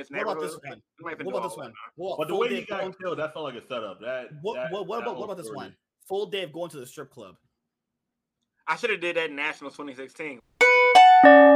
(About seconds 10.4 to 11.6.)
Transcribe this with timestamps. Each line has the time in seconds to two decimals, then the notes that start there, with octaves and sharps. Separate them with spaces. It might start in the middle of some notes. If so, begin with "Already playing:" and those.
10.61 B4 C#7
10.95 F#5 A5
11.24 C#4 D5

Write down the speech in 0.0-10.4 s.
this neighborhood. What about this one? I'm not even What about this one? Well, but the way day he got killed, that felt like a setup. That What, that- what, what that about what about this story. one? Full day of going to the strip club. I should have did that in Nationals 2016.